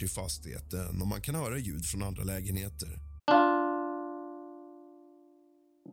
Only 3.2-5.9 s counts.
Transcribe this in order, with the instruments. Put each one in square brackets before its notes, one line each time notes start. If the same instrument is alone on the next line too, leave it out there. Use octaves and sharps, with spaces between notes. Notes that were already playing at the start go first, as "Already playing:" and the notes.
[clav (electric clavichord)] D4 F4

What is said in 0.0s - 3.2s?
i fastigheten och man kan höra ljud från andra lägenheter.